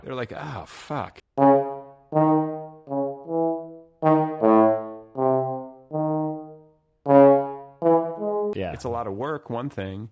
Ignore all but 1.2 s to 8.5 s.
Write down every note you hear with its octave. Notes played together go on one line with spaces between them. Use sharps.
C#3
D#3
C#3
E3
D#3
A2
C3
D#3
C#3
E3
G#3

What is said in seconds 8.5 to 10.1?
Yeah. It's a lot of work, one thing.